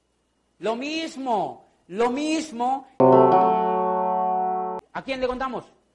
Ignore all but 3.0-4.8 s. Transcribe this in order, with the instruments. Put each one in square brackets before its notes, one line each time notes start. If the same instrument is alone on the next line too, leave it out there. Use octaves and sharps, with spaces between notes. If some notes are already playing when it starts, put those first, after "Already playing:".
Already playing: [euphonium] C3 [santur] F#3
[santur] A3
F#3
A3